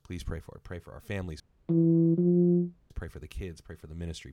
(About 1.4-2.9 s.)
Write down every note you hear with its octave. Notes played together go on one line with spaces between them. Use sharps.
E3
F3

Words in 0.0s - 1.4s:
Please pray for it. Pray for our families.